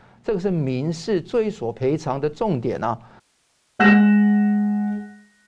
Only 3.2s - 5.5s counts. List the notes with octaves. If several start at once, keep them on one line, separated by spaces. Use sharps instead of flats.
G#3 F#5 F#6 A#6 E7